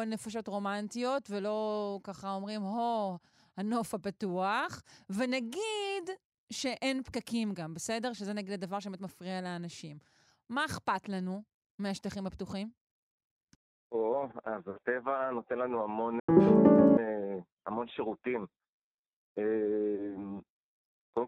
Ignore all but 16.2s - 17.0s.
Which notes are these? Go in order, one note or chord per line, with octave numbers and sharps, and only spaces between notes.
E3
G3
A3
C#4
D4
C#4